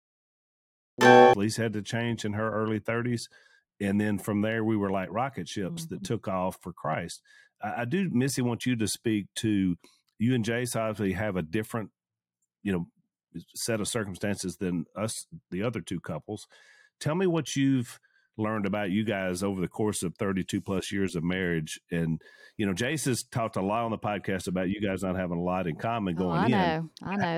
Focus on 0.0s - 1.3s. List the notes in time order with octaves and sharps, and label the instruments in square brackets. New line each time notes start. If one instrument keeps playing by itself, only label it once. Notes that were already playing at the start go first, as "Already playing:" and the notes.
[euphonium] B2 [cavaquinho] A4 C#5 G5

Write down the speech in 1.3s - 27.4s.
Lisa had to change in her early thirties, and then from there we were like rocket ships mm-hmm. that took off for Christ. I, I do, Missy, want you to speak to you and Jase. Obviously, have a different, you know, set of circumstances than us, the other two couples. Tell me what you've learned about you guys over the course of 32 plus years of marriage. And, you know, Jase has talked a lot on the podcast about you guys not having a lot in common going oh, I in. know. I know.